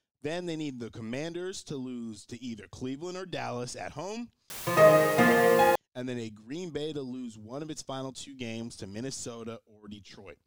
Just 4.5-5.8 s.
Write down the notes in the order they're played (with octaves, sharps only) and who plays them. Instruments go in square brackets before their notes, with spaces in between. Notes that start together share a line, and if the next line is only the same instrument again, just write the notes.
[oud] F3
[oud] D#3 G#3 [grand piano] D#5
[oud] F3 A#3 [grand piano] F5
[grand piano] G#5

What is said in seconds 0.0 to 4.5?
Then they need the Commanders to lose to either Cleveland or Dallas at home,